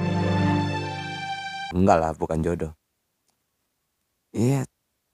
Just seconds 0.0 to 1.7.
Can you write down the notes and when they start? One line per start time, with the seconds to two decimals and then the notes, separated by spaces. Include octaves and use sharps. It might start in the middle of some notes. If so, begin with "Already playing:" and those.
Already playing: G2 D3 F3 A5
0.72 G5